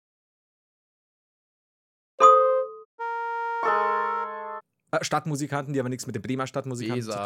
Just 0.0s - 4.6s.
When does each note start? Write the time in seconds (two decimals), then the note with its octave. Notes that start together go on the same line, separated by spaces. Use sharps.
2.20 A4 C5 C6 D#6
2.99 A#4
3.63 G#3 A4 C#6